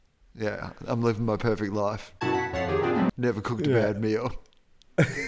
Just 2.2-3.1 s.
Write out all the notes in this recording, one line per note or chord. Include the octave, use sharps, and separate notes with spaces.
F#2 B2 E4 F#4 A5 G#6
F#5 B6
F2 C#5 E5 F#5 A6 C7
D#3 G4 G#4
A#2 C4 D4 F4 G#4
F#3 G#3 A3 B3 C4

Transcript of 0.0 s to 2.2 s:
Yeah, I'm living my perfect life.